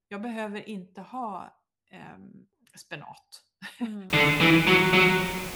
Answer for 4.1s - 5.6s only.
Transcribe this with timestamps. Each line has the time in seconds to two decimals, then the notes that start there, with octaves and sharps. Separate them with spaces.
4.13 D3
4.40 E3
4.67 F#3
4.94 F#3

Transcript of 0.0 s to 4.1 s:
Jag behöver inte ha ehm, spenat. Mm.